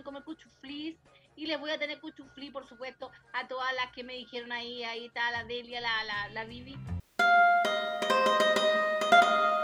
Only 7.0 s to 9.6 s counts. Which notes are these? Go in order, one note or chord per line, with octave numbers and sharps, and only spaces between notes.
F5
D#5
D#5
C5
D#5
D#5
D#5
D#5
F5
D#5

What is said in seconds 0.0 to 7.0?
comer cuchuflis. Y les voy a tener cuchuflí, por supuesto, a todas las que me dijeron ahí, ahí está la Delia, la, la, la Vivi.